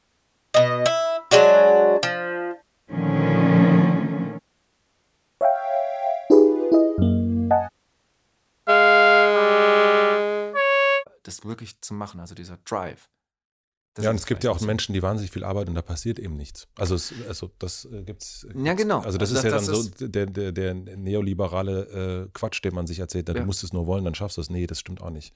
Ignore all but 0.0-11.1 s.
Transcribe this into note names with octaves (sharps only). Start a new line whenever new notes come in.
B2 D#5
E4
F#3 G#3 D4 F#4
F3
A#2 D3 D#3 F3 A3 C#4
C#5 E5 F5 G5
D#4 F4 G4 G#4 B4
E4 G#4 D#5
F#2 A#3
D#5 F#5 G#5 A5
G#3 F5
G3
C#5